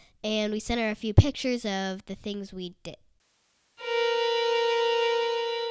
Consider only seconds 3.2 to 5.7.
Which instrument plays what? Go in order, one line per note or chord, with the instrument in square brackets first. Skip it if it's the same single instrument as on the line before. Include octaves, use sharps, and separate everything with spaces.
[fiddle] A#4 B4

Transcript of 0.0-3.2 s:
and we sent her a few pictures of the things we did.